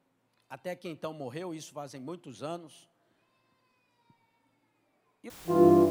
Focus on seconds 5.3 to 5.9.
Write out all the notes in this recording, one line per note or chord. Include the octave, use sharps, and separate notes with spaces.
G2 E3 F4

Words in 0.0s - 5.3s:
até que então morreu, isso fazem muitos anos. E